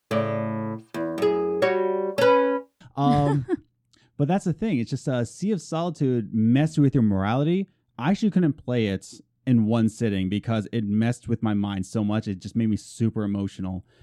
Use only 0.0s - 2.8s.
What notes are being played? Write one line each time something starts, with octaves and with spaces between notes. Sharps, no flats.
A2 C#3 D5
E2
F#2 G#4
G3 F#4 C#5
C#4 B4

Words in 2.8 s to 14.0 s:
Um, but that's the thing. It's just uh, Sea of Solitude messed with your morality. I actually couldn't play it in one sitting because it messed with my mind so much. It just made me super emotional.